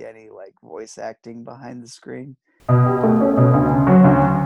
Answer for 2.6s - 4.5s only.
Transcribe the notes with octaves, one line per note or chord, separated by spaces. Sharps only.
B2
G4
A3
C#4
B2
D2
C#3
F#3
D2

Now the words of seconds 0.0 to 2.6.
any like voice acting behind the screen